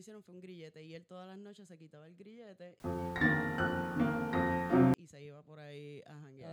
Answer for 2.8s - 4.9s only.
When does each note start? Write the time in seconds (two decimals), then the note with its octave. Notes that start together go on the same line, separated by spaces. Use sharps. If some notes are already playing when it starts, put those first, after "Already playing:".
2.84 F2
3.16 A#6
3.21 D#3 A#3 A6
3.58 F2 F#6
3.96 D#3 A#3
4.33 F2 A#6
4.70 C3 F#3 C4 F4